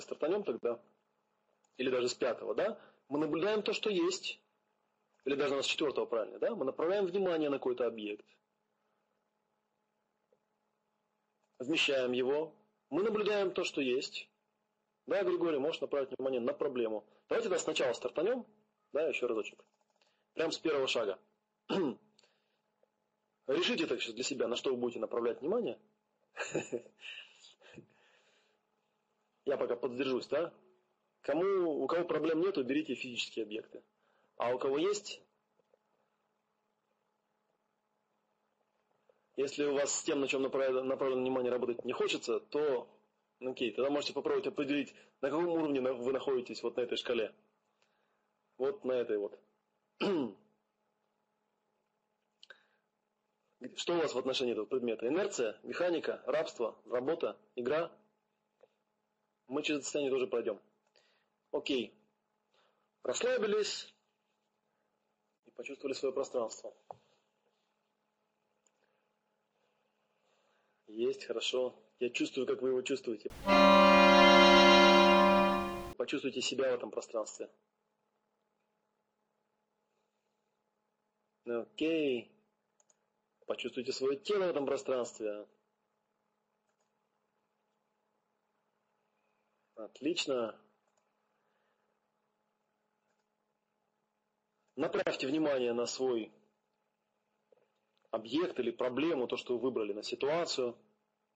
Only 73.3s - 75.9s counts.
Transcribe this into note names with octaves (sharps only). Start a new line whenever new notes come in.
G3 C#4 F4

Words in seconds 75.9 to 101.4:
Почувствуйте себя в этом пространстве. Окей. Почувствуйте свое тело в этом пространстве. Отлично. Направьте внимание на свой объект или проблему, то, что вы выбрали, на ситуацию.